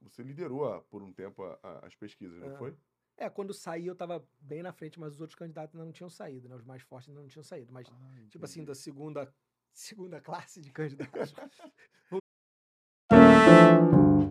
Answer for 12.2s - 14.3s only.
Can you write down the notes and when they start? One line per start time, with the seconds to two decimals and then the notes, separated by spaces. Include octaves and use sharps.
13.11 D#1 A3 A#3 C#4 E5
13.46 E3 F3 D4
13.92 D2 G2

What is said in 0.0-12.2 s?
você liderou a, por um tempo a, as pesquisas, não é. foi? É, quando saí eu estava bem na frente, mas os outros candidatos ainda não tinham saído, né? Os mais fortes ainda não tinham saído. Mas, ah, tipo assim, da segunda, segunda classe de candidatos, vou